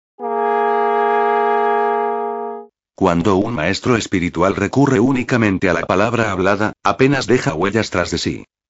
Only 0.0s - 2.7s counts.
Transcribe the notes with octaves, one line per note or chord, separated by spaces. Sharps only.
A#3 G#4